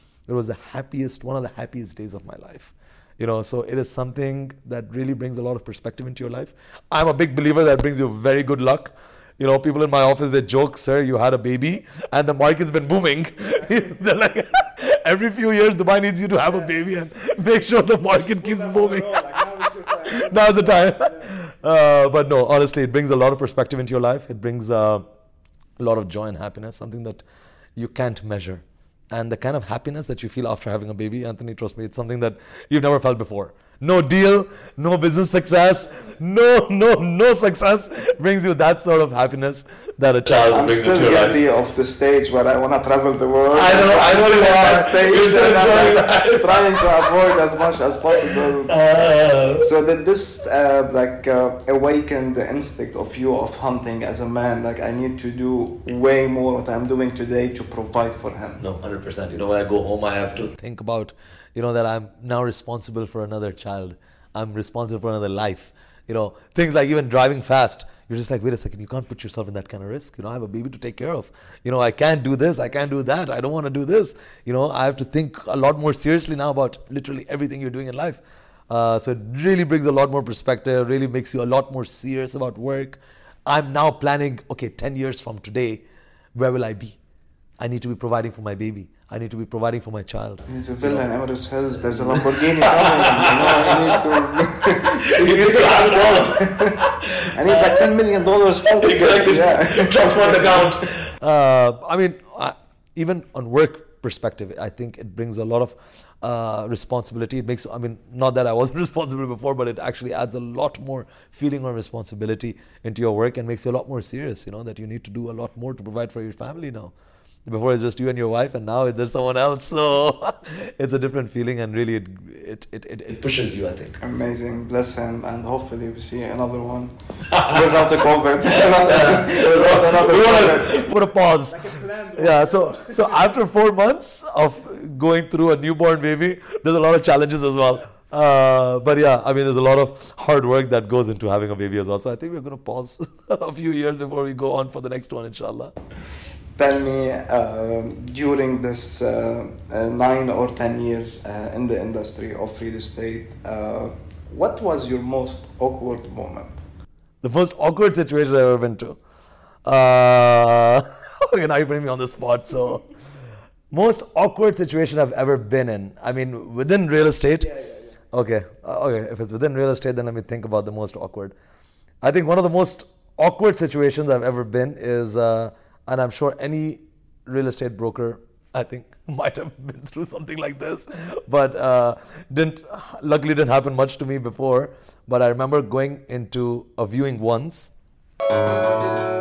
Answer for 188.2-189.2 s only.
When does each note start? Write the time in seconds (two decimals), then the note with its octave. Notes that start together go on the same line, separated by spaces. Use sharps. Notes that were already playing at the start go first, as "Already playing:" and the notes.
Already playing: C#5 E5
188.30 G#2
188.47 F#3
188.64 A2
188.80 F#3
188.96 A2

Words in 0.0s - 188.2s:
It was the happiest, one of the happiest days of my life. You know, so it is something that really brings a lot of perspective into your life. I'm a big believer that brings you very good luck. You know, people in my office they joke, "Sir, you had a baby, and the market's been booming." They're like, every few years, Dubai needs you to have a baby and make sure the market keeps booming. now's the time. Uh, but no, honestly, it brings a lot of perspective into your life. It brings uh, a lot of joy and happiness, something that you can't measure. And the kind of happiness that you feel after having a baby, Anthony, trust me, it's something that you've never felt before. No deal, no business success, no, no, no success brings you that sort of happiness that a child I'm brings still into your guilty life. of the stage where I want to travel the world. I know, I know you Still in are. that stage and I'm like trying to avoid as much as possible. Uh, So did this uh, like uh, awaken the instinct of you of hunting as a man? Like I need to do way more what I'm doing today to provide for him. No, hundred percent. You know, when I go home, I have to think about, you know, that I'm now responsible for another child. I'm responsible for another life. You know, things like even driving fast. You're just like, wait a second, you can't put yourself in that kind of risk. You know, I have a baby to take care of. You know, I can't do this. I can't do that. I don't want to do this. You know, I have to think a lot more seriously now about literally everything you're doing in life. Uh, so it really brings a lot more perspective. Really makes you a lot more serious about work. I'm now planning. Okay, ten years from today, where will I be? I need to be providing for my baby. I need to be providing for my child. He's a villa in Emirates Hills. There's a Lamborghini coming. You know, he needs to. You need to have it all. I need like ten million dollars for the Yeah. Trust fund account. Uh, I mean, I, even on work perspective, I think it brings a lot of uh, responsibility. It makes, I mean, not that I wasn't responsible before, but it actually adds a lot more feeling or responsibility into your work and makes you a lot more serious. You know that you need to do a lot more to provide for your family now. Before it's just you and your wife, and now there's someone else. So it's a different feeling, and really, it it, it, it, it pushes you. I think. Amazing, bless him, and hopefully we see another one without the COVID. another we COVID. want to put a pause. yeah. So so after four months of going through a newborn baby, there's a lot of challenges as well. Uh, but yeah, I mean, there's a lot of hard work that goes into having a baby as well. So I think we're going to pause a few years before we go on for the next one, inshallah. Tell me, uh, during this uh, uh, nine or ten years uh, in the industry of real estate, uh, what was your most awkward moment? The most awkward situation I've ever been to. Uh, okay, now you're putting me on the spot. So, most awkward situation I've ever been in. I mean, within real estate. Okay, uh, okay. If it's within real estate, then let me think about the most awkward. I think one of the most awkward situations I've ever been is, uh, and I'm sure any real estate broker, I think, might have been through something like this, but uh, didn't. Luckily, didn't happen much to me before. But I remember going into a viewing once,